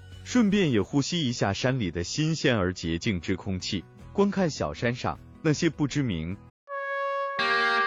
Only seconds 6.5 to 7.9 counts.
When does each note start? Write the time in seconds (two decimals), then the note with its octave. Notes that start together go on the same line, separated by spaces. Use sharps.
6.70 C#5
7.39 A#3 G4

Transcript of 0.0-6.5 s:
顺便也呼吸一下山里的新鲜而洁净之空气，观看小山上那些不知名。